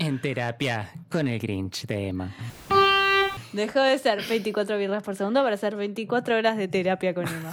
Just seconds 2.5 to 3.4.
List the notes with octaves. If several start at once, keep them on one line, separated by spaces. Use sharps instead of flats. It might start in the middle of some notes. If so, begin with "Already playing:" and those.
G4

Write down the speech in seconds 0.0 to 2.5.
En terapia con el Grinch de Emma.